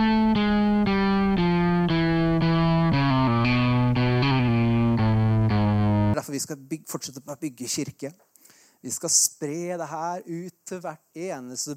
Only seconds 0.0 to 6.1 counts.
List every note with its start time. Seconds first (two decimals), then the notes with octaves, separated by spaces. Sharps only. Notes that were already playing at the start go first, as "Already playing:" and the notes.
Already playing: A3
0.36 G#3
0.87 G3
1.38 F3
1.90 E3
2.42 E3
2.93 C#3
3.10 C3
3.27 A#2
3.44 B2
3.96 B2
4.22 C#3
4.31 C3
4.39 B2
4.48 A#2
4.99 A2
5.50 G#2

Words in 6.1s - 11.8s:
er derfor vi skal bygge, fortsette å bygge kirke. Vi skal spre det her ut til hvert eneste